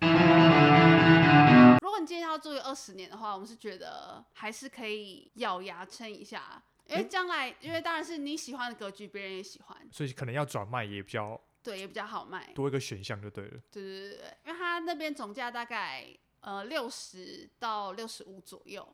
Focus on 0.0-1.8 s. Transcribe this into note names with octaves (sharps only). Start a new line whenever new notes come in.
E3
F3
E3
E3
D3
E3
E3
D3
B2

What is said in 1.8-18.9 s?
如果你今天要住二十年的话，我们是觉得还是可以咬牙撑一下，因为将来，欸、因为当然是你喜欢的格局，别人也喜欢，所以可能要转卖也比较对，也比较好卖，多一个选项就对了。对对对对，因为它那边总价大概。呃，六十到六十五左右。